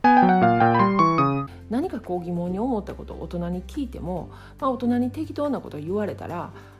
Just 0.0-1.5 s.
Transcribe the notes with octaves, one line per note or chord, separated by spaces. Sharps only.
B3 G#5
G5
F#3
F#5
A#2 F5
A#2 G5
B5
G3 C6
E3 C#6
C#3 D#6